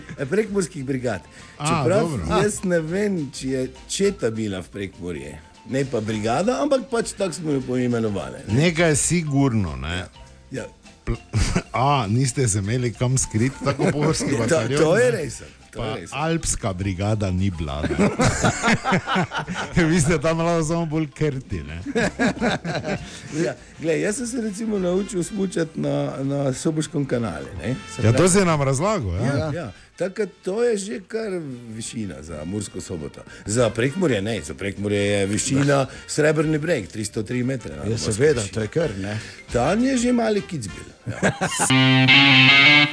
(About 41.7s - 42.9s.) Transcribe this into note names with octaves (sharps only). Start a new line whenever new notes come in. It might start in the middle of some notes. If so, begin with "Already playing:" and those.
Already playing: C3
C3
C#3
C3
C#3
D3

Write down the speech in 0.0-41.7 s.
Prekmorskih brigad. A, Čeprav dobro. jaz ne vem, če je četa bila v Prekmorje. Ne pa brigada, ampak pač tako smo jo poimenovali. Nekaj je sigurno, ne? Ja. A, niste se imeli kam skriti, tako pohorski To- bataljon. to je ne? res, to je Pa res. Alpska brigada ni bila. ne. Vi ste tam lahko samo bolj krti. Ne? Ja, glej, jaz sem se recimo naučil smučati na, na Soboškem kanalu. ne. Se Ja, pravi- to si nam razlagal. Ja? Ja, ja. Tako da to je že kar višina za Mursko soboto. Za Prekmorje ne, za Prekmorje je višina Srebrni breg, 303 metre. no, Ja, seveda, to je kar, ne. Tam je že mali kicbil. Ja.